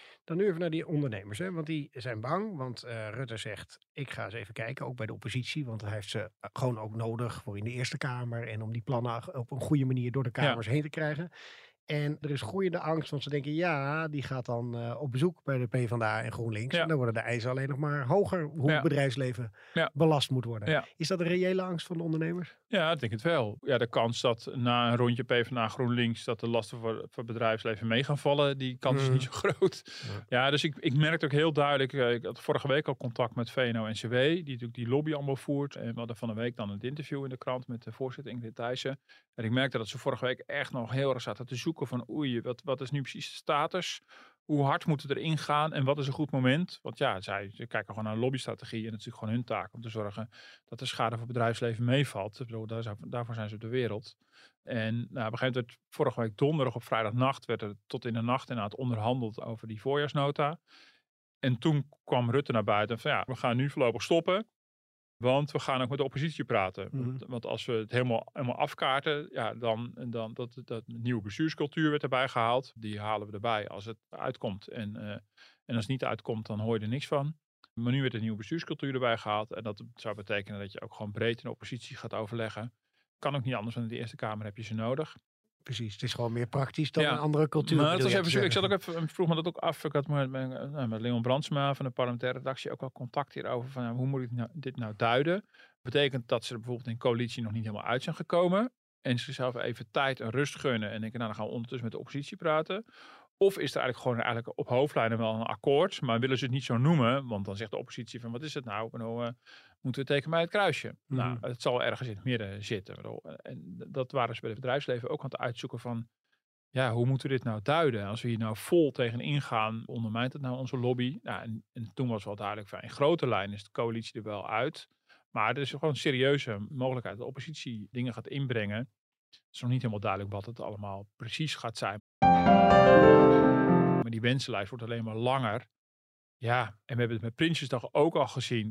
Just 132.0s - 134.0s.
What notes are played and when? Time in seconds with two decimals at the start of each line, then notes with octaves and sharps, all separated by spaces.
132.22 F2 G5
132.46 G3 F5
132.70 C3 D5
132.86 C5
132.95 D#3
133.03 A4
133.19 C3
133.43 C3
133.67 F3